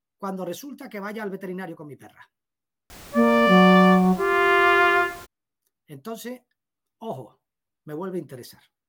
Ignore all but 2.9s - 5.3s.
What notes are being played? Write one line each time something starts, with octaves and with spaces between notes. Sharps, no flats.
A#3 D5
F#3
F4 G4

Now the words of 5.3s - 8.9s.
Entonces, ojo, me vuelve a interesar.